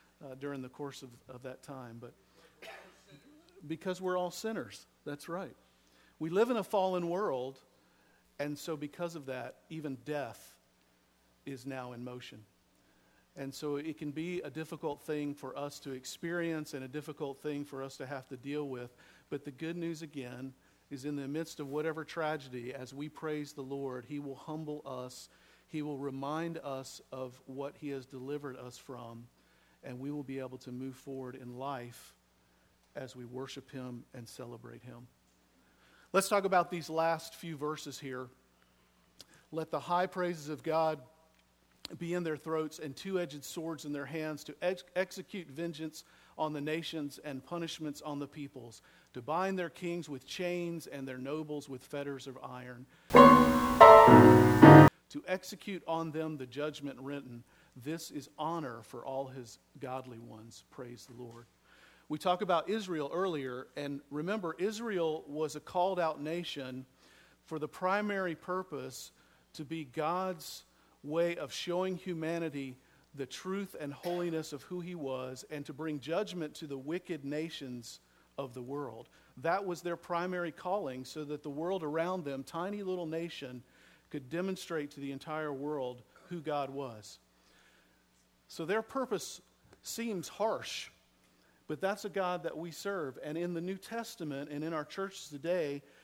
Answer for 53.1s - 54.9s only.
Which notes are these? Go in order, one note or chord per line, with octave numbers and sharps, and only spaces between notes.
D#2 B3 C#5 C6
A4 D5 E5 A#5 C6 D6
G#2 B2
G#2 D3 D#3 D#4 F4 G4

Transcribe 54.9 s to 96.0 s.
to execute on them the judgment written. This is honor for all his godly ones. Praise the Lord. We talked about Israel earlier, and remember, Israel was a called out nation for the primary purpose to be God's way of showing humanity the truth and holiness of who he was and to bring judgment to the wicked nations of the world. That was their primary calling so that the world around them, tiny little nation, could demonstrate to the entire world who God was. So their purpose seems harsh, but that's a God that we serve. And in the New Testament and in our churches today,